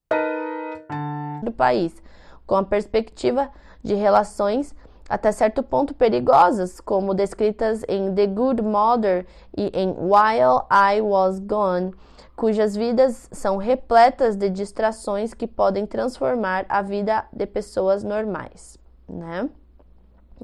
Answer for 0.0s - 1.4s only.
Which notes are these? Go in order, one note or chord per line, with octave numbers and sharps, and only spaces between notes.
D#4 A#4 B4 D#5 A5 A#5
D3 A5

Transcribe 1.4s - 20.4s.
do país, com a perspectiva de relações até certo ponto perigosas, como descritas em The Good Mother e em While I Was Gone, cujas vidas são repletas de distrações que podem transformar a vida de pessoas normais, né?